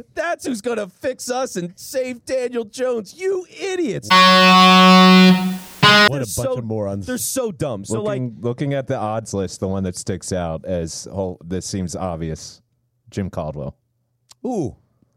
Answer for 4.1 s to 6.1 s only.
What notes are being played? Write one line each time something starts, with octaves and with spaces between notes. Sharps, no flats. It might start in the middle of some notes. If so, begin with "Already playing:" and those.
Already playing: F#3
G#3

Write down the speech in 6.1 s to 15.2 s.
What They're a bunch so, of morons. They're so dumb. So like. looking, looking at the odds list, the one that sticks out as oh, this seems obvious. Jim Caldwell. Ooh.